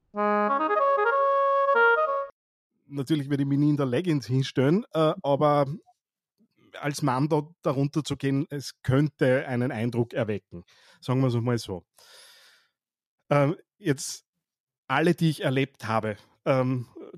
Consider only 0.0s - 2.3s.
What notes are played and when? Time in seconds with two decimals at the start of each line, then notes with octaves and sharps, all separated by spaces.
0.16 G#3
0.49 C#4
0.59 D#4
0.69 G#4
0.76 D#5
0.80 C#5
0.98 G#4
1.05 A#4
1.12 C#5
1.66 C#5
1.75 A#4
1.97 D#5
2.07 C#5